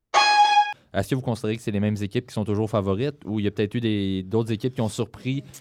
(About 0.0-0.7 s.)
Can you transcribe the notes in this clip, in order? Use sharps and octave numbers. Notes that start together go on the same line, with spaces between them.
G#5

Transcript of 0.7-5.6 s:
Est-ce que vous considérez que c'est les mêmes équipes qui sont toujours favorites ou il y a peut-être eu des- d'autres équipes qui ont surpris